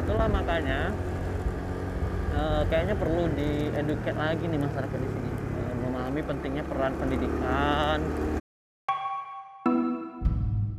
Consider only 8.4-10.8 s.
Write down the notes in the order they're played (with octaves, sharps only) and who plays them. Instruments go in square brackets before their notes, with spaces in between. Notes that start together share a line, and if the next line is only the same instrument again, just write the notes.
[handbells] G5 C#6
B3 E4 E6
[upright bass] B1 G#2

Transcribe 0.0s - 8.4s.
itulah makanya e, kayaknya perlu dieduket lagi nih masyarakat di sini. E, memahami pentingnya peran pendidikan